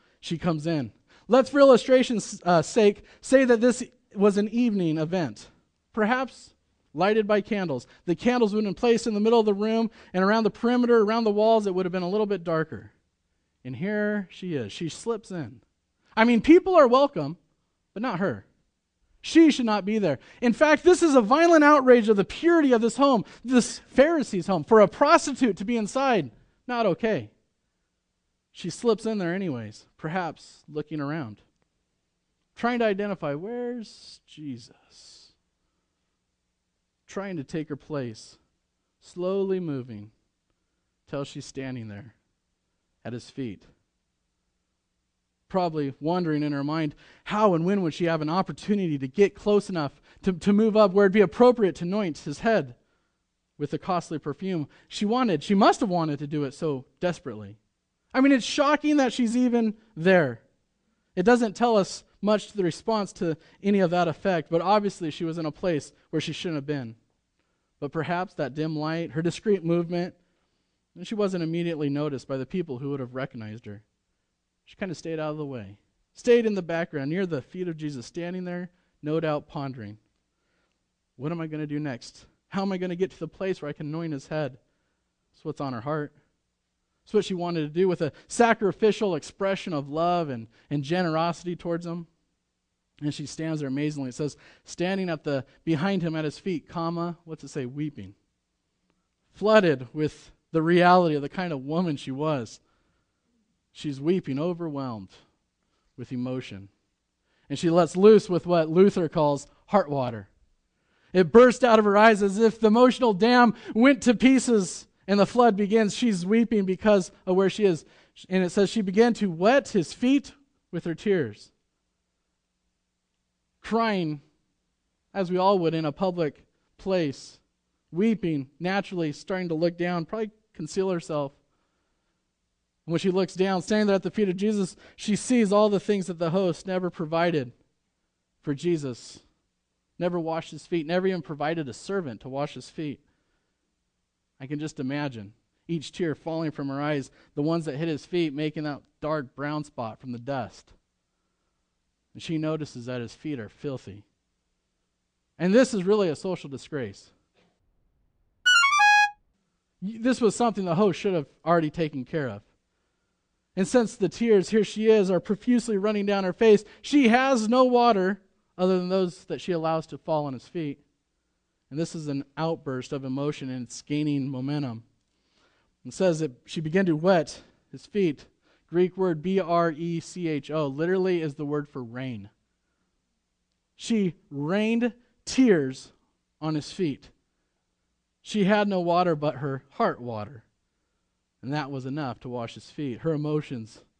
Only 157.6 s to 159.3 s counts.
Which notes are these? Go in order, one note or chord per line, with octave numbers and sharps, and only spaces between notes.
F#6
F6
C#6
D6
G#5